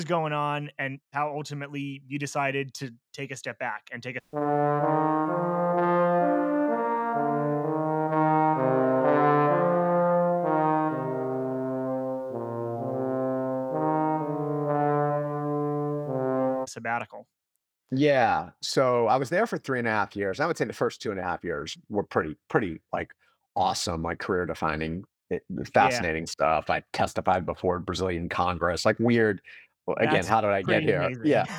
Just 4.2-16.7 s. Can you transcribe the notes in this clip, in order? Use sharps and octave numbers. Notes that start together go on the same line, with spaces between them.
D3
D#3
F3
F3
D4
A#3
D3
D#3
D#3
C3
D3
F3
D#3
C3
A#2
C3
D#3
D3
D3
D3
C3